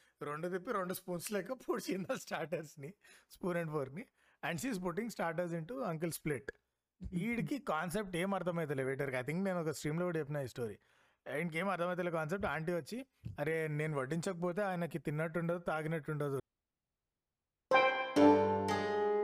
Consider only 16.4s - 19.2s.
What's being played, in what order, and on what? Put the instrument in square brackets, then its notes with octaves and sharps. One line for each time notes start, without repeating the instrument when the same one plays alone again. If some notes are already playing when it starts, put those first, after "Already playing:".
[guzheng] E4 [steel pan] C5 G5
[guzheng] G2 F4 [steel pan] D4 A4
[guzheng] G#3 G#4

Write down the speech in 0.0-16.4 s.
రెండు తిప్పి రెండు స్పూన్స్ లెక్క పొడిచింది స్టార్టర్స్ని spoon and ఫోర్క్ని and she's putting starters into uncle split వీడికి కాన్సెప్ట్ ఏం అర్థమవుతలే వెయిటర్కి ఐ థింక్ నేను ఒక స్ట్రీమ్లో కూడా చెప్పిన ఈ స్టోరీ ఆయనకి ఏం అర్థమవుతలే కాన్సెప్ట్? ఆంటీ వచ్చి అరే నేను వడ్డించకపోతే ఆయనకి తిన్నట్టుండదు తాగినట్టుండదు.